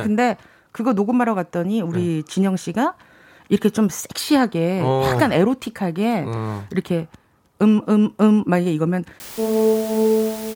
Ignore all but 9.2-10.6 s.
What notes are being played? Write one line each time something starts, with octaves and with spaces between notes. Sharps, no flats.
A3
A3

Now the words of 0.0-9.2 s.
네. 근데 그거 녹음하러 갔더니 우리 진영 씨가 이렇게 좀 섹시하게 어. 약간 에로틱하게 어. 이렇게 음, 음, 음, 막 이게 이거면